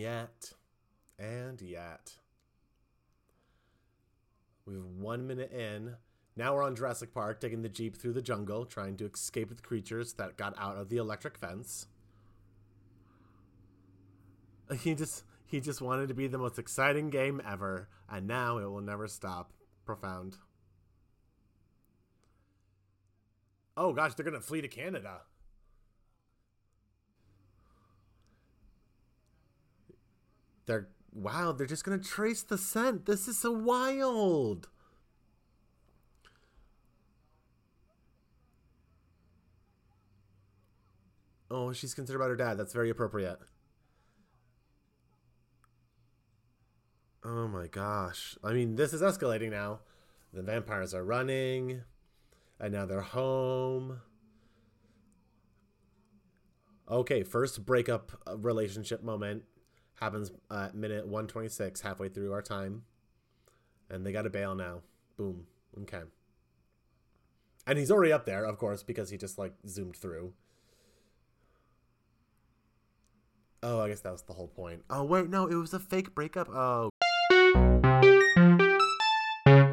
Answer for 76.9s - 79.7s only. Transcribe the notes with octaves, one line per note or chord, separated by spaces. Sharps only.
F5
F#4
B1
C3
G4
A#6
F3
G4
E6
A5
C#3